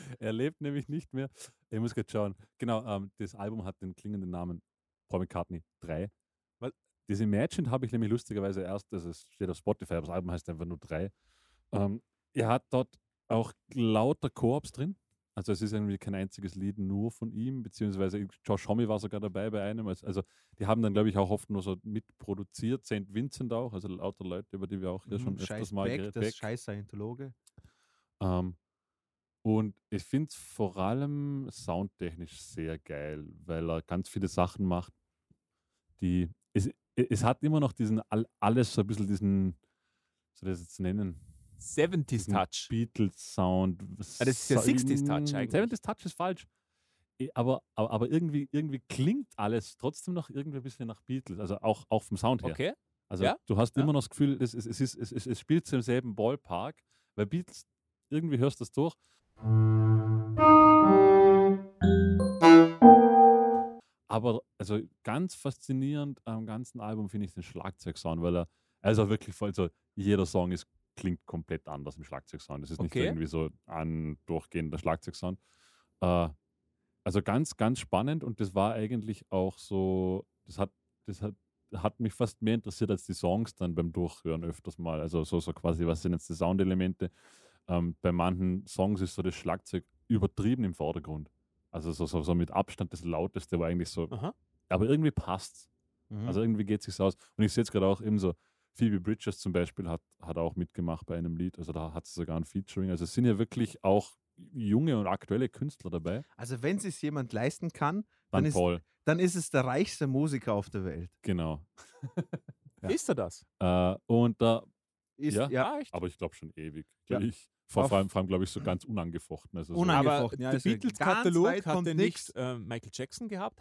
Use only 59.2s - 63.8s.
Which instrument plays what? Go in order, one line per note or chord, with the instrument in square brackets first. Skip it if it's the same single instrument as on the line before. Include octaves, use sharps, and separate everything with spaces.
[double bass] A2
D#4
G3
[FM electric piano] F2 G3
C5
[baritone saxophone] E3 [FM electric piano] D5
[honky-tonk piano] A#3 B3 G5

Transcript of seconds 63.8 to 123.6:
aber also ganz faszinierend am ganzen Album finde ich den Schlagzeugsound, weil er, auch wirklich voll so, jeder Song ist, klingt komplett anders im Schlagzeugsound. Das ist nicht Okay. irgendwie so ein durchgehender Schlagzeugsound. Äh, also ganz, ganz spannend und das war eigentlich auch so, das hat, das hat, hat mich fast mehr interessiert als die Songs dann beim Durchhören öfters mal. Also so, so quasi, was sind jetzt die Soundelemente? Ähm, bei manchen Songs ist so das Schlagzeug übertrieben im Vordergrund. Also so, so, so mit Abstand das Lauteste war eigentlich so, Aha. aber irgendwie passt Mhm. Also irgendwie geht es sich aus. Und ich sehe jetzt gerade auch eben so, Phoebe Bridges zum Beispiel hat, hat auch mitgemacht bei einem Lied. Also da hat sie sogar ein Featuring. Also es sind ja wirklich auch junge und aktuelle Künstler dabei. Also wenn es jemand leisten kann, Dann dann ist, dann ist es der reichste Musiker auf der Welt. genau. Ja. Ist er das? Äh, und da, Ist, Ja. ja, Ah, aber ich glaube schon ewig. Ja. Ich, vor, vor allem, vor allem glaube ich, so ganz unangefochten. Also so, Unange- Aber angefochten, ja, der Beatles-Katalog hat den nicht äh, Michael Jackson gehabt.